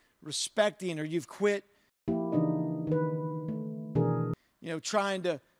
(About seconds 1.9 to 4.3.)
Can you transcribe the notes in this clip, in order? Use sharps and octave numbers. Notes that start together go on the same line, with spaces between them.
F3 A#3 E4 G4
C#3 E3 D4 D#4 D#5
D#3 B4
A3
B2 D#3 E3 D4 G#4 A#4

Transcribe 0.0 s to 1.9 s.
respecting or you've quit,